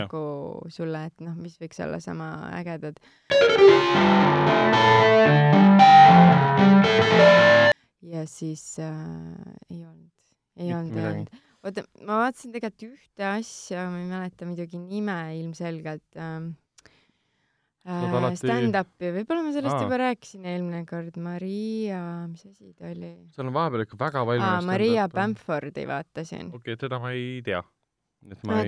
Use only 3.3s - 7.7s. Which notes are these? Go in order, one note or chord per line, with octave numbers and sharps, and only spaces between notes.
C#5
A#4
A4
G4
C#3 F4
G3
D3
A3
A#2 A4
A3
D3
G3
D3 G5
F3 A3
C#3
G3
A2 A4
A4
F3 A3
D5
A2